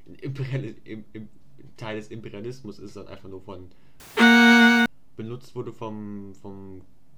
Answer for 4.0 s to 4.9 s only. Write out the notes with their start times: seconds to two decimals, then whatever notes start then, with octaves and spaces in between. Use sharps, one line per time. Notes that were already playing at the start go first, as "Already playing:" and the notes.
4.17 A#3 F#5